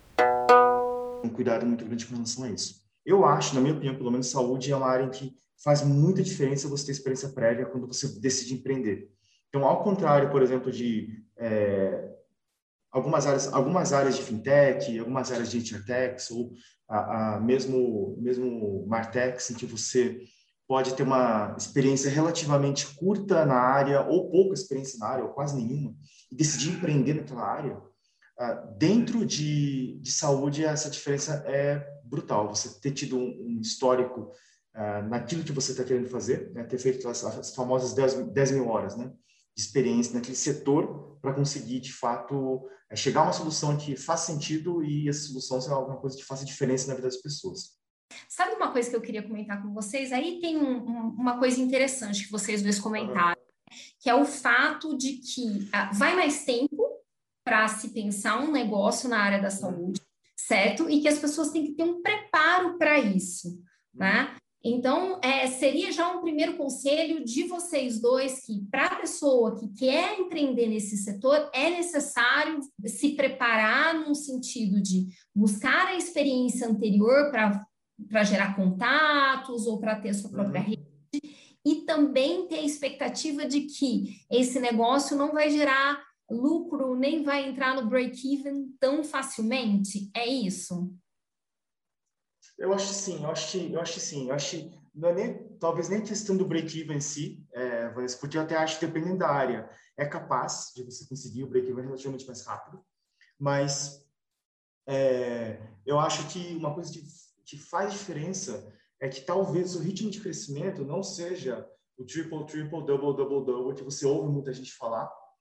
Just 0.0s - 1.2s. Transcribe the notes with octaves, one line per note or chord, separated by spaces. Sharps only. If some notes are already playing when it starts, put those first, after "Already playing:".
B2
B3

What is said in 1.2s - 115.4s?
um cuidado muito grande com relação a isso. Eu acho, na minha opinião, pelo menos, saúde é uma área em que faz muita diferença você ter experiência prévia quando você decide empreender. Então, ao contrário, por exemplo, de é, algumas áreas, algumas áreas de fintech, algumas áreas de insurtechs ou a, a mesmo mesmo martechs em que você pode ter uma experiência relativamente curta na área ou pouca experiência na área ou quase nenhuma e decidir empreender naquela área, dentro de, de saúde, essa diferença é brutal. Você ter tido um, um histórico uh, naquilo que você está querendo fazer, né? ter feito as, as famosas 10, 10 mil horas né? de experiência naquele setor para conseguir, de fato, é, chegar a uma solução que faz sentido e essa solução ser alguma coisa que faça diferença na vida das pessoas. Sabe uma coisa que eu queria comentar com vocês? Aí tem um, um, uma coisa interessante que vocês dois comentaram. Uhum que é o fato de que ah, vai mais tempo para se pensar um negócio na área da saúde, certo? E que as pessoas têm que ter um preparo para isso, né? Então, é, seria já um primeiro conselho de vocês dois que, para a pessoa que quer empreender nesse setor, é necessário se preparar no sentido de buscar a experiência anterior para gerar contatos ou para ter sua própria uhum. rede, e também ter a expectativa de que esse negócio não vai gerar lucro, nem vai entrar no break-even tão facilmente. É isso? Eu acho sim, eu acho, eu acho sim, eu acho não é nem, talvez nem questão do break-even em si, é, porque eu até acho que dependendo da área, é capaz de você conseguir o break-even relativamente mais rápido, mas é, eu acho que uma coisa que, que faz diferença é que talvez o ritmo de crescimento não seja o triple, triple, double, double, double, que você ouve muita gente falar.